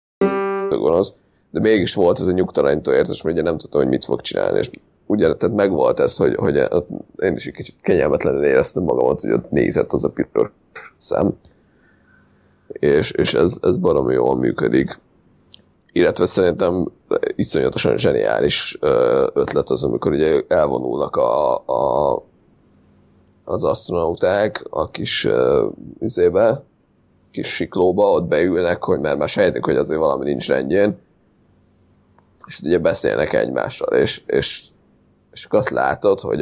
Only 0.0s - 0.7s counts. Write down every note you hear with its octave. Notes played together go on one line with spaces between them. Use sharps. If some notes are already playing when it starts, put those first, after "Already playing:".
G3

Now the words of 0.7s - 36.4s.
a gonosz, de mégis volt ez a nyugtalanító érzés, mert ugye nem tudtam, hogy mit fog csinálni, és ugye, tehát megvolt ez, hogy, hogy én is egy kicsit kényelmetlenül éreztem magamat, hogy ott nézett az a piros szem, és, és ez, ez baromi jól működik. Illetve szerintem iszonyatosan zseniális ötlet az, amikor ugye elvonulnak a, a az astronauták a kis uh, izébe, kis siklóba, ott beülnek, hogy mert már sejtik, hogy azért valami nincs rendjén, és ugye beszélnek egymással, és, és, és azt látod, hogy